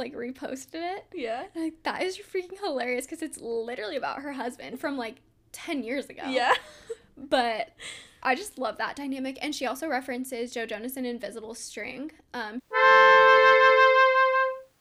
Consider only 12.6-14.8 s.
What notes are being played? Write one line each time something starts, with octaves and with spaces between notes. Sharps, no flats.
A4 C5